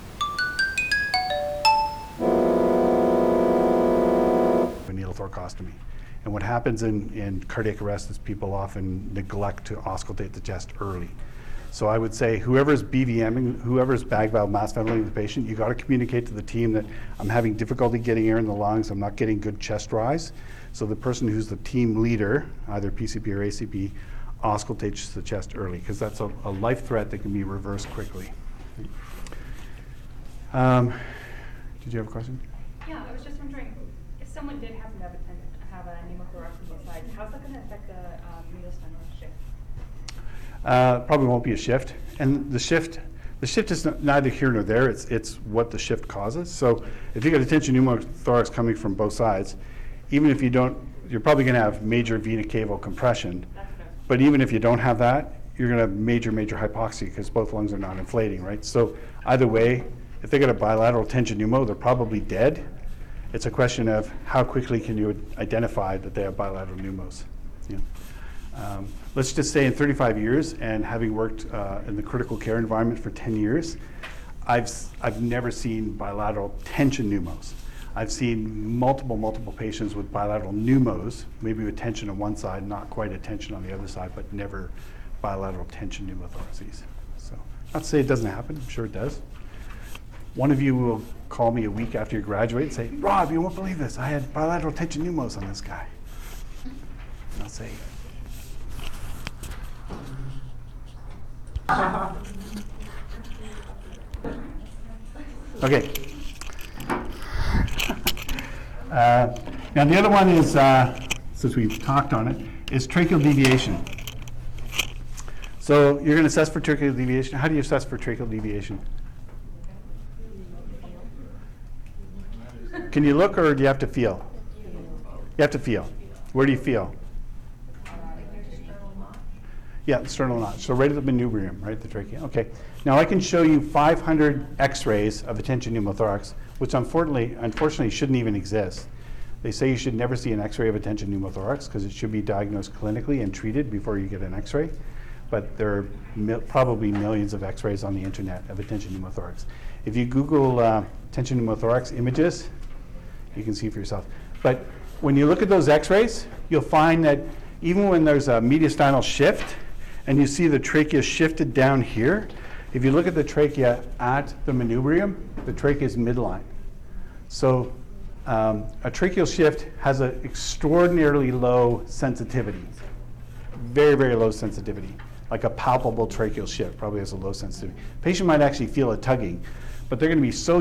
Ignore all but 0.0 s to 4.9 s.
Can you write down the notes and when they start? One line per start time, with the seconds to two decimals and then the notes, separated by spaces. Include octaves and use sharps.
0.21 D6
0.39 F#6
0.59 G6
0.78 D#7
0.92 G#6
1.14 F#5
1.30 D5
1.65 A5
2.19 F3 F#3 G#3 A#3 B3 E4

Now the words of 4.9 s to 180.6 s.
a needle thoracostomy. And what happens in, in cardiac arrest is people often neglect to auscultate the chest early. So I would say whoever's BVMing, whoever's bag valve mask ventilating the patient, you got to communicate to the team that I'm having difficulty getting air in the lungs, I'm not getting good chest rise. So the person who's the team leader, either PCP or ACP, auscultates the chest early, because that's a, a life threat that can be reversed quickly. Um, Did you have a question? Yeah, I was just wondering, if someone did happen to have a, ten- have a pneumothorax on both sides, how's that gonna affect the, um, mediastinal shift? Uh, Probably won't be a shift. And the shift, the shift is neither here nor there, it's, it's what the shift causes. So if you get a tension pneumothorax coming from both sides, even if you don't, you're probably going to have major vena caval compression. That's what I was- But even if you don't have that, you're going to have major, major hypoxia because both lungs are not inflating, right? So either way, if they get a bilateral tension pneumo, they're probably dead. It's a question of how quickly can you identify that they have bilateral pneumos. Um, Let's just say in 35 years, and having worked uh, in the critical care environment for 10 years, I've, I've never seen bilateral tension pneumos. I've seen multiple, multiple patients with bilateral pneumos, maybe with tension on one side, not quite a tension on the other side, but never bilateral tension pneumothoraces. So, not to say it doesn't happen, I'm sure it does. One of you will call me a week after you graduate and say, Rob, you won't believe this, I had bilateral tension pneumos on this guy. And I'll say, Okay. Uh, Now, the other one is, uh, since we've talked on it, is tracheal deviation. So you're going to assess for tracheal deviation. How do you assess for tracheal deviation? Can you look or do you have to feel? You have to feel. Where do you feel? Yeah, sternal notch. So right at the manubrium, right, the trachea. Okay. Now I can show you 500 X-rays of a tension pneumothorax, which unfortunately, unfortunately shouldn't even exist. They say you should never see an X-ray of a tension pneumothorax because it should be diagnosed clinically and treated before you get an X-ray. But there are probably millions of X-rays on the internet of a tension pneumothorax. If you Google uh, tension pneumothorax images, you can see for yourself. But when you look at those x-rays, you'll find that even when there's a mediastinal shift and you see the trachea shifted down here, if you look at the trachea at the manubrium, the trachea is midline. So um, a tracheal shift has an extraordinarily low sensitivity. Very, very low sensitivity, like a palpable tracheal shift, probably has a low sensitivity. Patient might actually feel a tugging, but they're going to be so